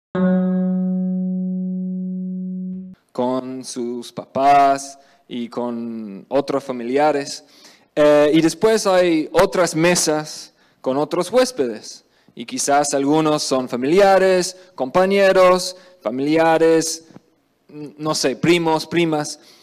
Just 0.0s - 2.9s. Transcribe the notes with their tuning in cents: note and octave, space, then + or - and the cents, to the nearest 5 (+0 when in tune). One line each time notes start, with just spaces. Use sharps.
F#3 -5